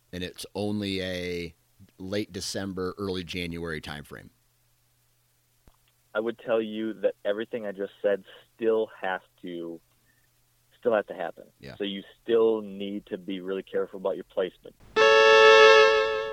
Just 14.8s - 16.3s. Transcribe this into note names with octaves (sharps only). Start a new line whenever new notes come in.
A4 C#5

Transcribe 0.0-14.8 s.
and it's only a late December, early January timeframe? I would tell you that everything I just said still has to still has to happen. Yeah. So you still need to be really careful about your placement.